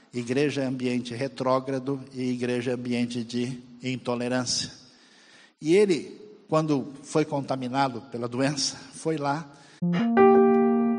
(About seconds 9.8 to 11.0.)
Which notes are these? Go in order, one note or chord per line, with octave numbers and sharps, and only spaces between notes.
F3
A#3
G4
G4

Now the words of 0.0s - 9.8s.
igreja é ambiente retrógrado e igreja é ambiente de intolerância. E ele, quando foi contaminado pela doença, foi lá